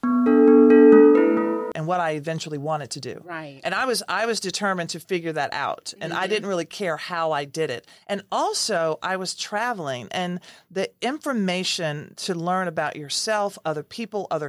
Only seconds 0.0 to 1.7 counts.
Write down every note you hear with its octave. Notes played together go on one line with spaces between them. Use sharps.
B3
D4 A4
B3
D4 A4
A3
E4 B4
A3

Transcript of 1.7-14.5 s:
and what I eventually wanted to do. Right. And I was I was determined to figure that out. And I didn't really care how I did it. And also I was traveling and the information to learn about yourself, other people, other